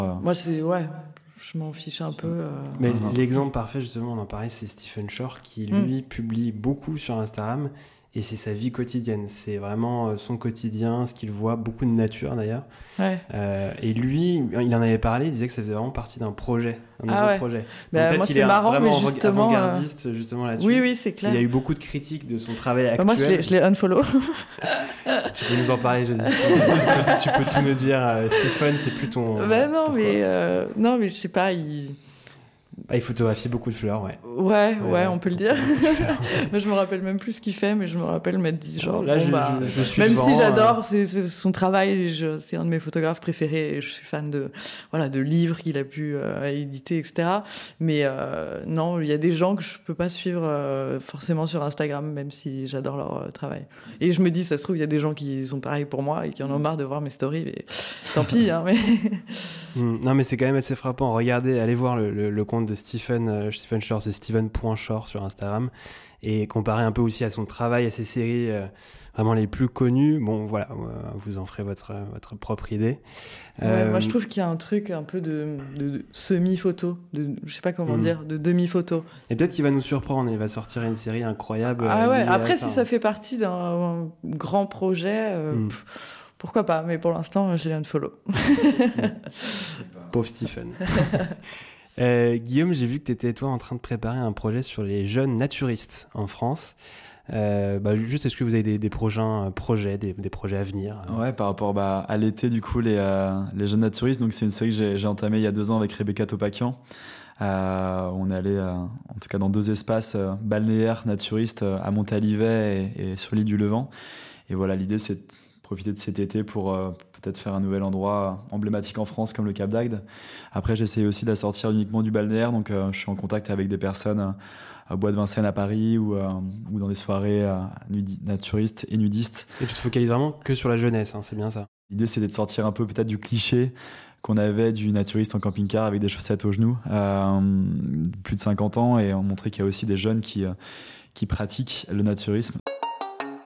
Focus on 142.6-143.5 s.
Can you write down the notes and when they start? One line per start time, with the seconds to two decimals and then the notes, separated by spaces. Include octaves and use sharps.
142.67 C#5
142.83 A#5
143.01 G4
143.20 C#3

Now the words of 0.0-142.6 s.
euh, Moi, c'est ouais, je m'en fiche un peu. euh. Mais Mhm. l'exemple parfait, justement, on en parlait, c'est Stephen Shore qui, Mm. lui, publie beaucoup sur Instagram et c'est sa vie quotidienne. C'est vraiment euh, son quotidien, ce qu'il voit, beaucoup de nature d'ailleurs. Ouais. Euh, et lui, il en avait parlé, il disait que ça faisait vraiment partie d'un projet, un Ah nouveau ouais. projet. Bah, moi, c'est est marrant, mais justement, avant-gardiste justement là-dessus. Oui, oui, c'est clair. Il y a eu beaucoup de critiques de son travail actuel. Bah, moi, je l'ai- unfollow. Tu peux nous en parler, Joséphine. tu, peux, tu peux tout nous dire. euh, Stéphane, c'est plus ton. bah non, mais euh, non, mais je sais pas. Il... Ah, il photographie beaucoup de fleurs, ouais. Ouais, ouais, Ouais. on peut le dire. Moi, je me rappelle même plus ce qu'il fait, mais je me rappelle m'être dit genre. Là, bon, je, bah, je- je suis même devant, si euh, j'adore son travail, c'est un de mes photographes préférés. et Je suis fan de voilà de livres qu'il a pu euh, éditer, etc. Mais euh, non, il y a des gens que je peux pas suivre forcément sur Instagram, même si j'adore leur travail. Et je me dis, ça se trouve, il y a des gens qui sont pareils pour moi et qui en ont marre de voir mes stories. Mais tant pis, hein. Mais Hmm, Non, mais c'est quand même assez frappant. Regardez, allez voir le, le- le compte de Stephen, euh, Stephen Shore, c'est Stephen.shore sur Instagram. Et comparez un peu aussi à son travail, à ses séries euh, vraiment les plus connues. Bon, voilà, euh, vous en ferez votre, votre propre idée. Ouais, Euh, moi, je trouve qu'il y a un truc un peu de, de, de semi-photo, de, je sais pas comment Mm. dire, de demi-photo. Et peut-être qu'il va nous surprendre, il va sortir une série incroyable. Ah ouais, après, si hein. ça fait partie d'un grand projet, euh, Mm. pff, pourquoi pas, mais pour l'instant, je l'ai unfollow. Pauvre Stephen. Euh, Guillaume, j'ai vu que tu étais toi en train de préparer un projet sur les jeunes naturistes en France. Euh, bah, juste, est-ce que vous avez des, prochains euh, projets, des, projets à venir Ouais, par rapport bah, à l'été, du coup, les, jeunes naturistes. Donc, c'est une série que j'ai, entamée il y a deux ans avec Rebecca Topakian. On est allé, en tout cas, dans deux espaces balnéaires naturistes à Montalivet et, et sur l'île du Levant. Et voilà, l'idée, c'est profiter de cet été pour euh, peut-être faire un nouvel endroit emblématique en France comme le Cap d'Agde. Après, j'essaye aussi de la sortir uniquement du balnéaire. Donc, euh, je suis en contact avec des personnes euh, à Bois de Vincennes à Paris ou, ou dans des soirées naturistes et nudistes. Et tu te focalises vraiment que sur la jeunesse, hein, c'est bien ça. L'idée, c'était de sortir un peu peut-être du cliché qu'on avait du naturiste en camping-car avec des chaussettes aux genoux, euh, plus de 50 ans, et on montrait qu'il y a aussi des jeunes qui, qui pratiquent le naturisme.